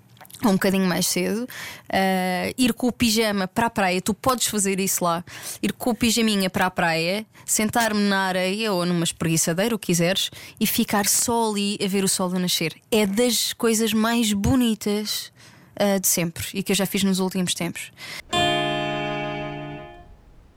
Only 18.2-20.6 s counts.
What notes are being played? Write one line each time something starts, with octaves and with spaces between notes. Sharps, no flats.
D3 G#3 D#4 F4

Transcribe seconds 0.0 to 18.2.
Ou Um bocadinho mais cedo, uh, ir com o pijama para a praia, tu podes fazer isso lá, ir com o pijaminha para a praia, sentar-me na areia ou numa espreguiçadeira, o que quiseres, e ficar só ali a ver o sol a nascer. É das coisas mais bonitas uh, de sempre e que eu já fiz nos últimos tempos.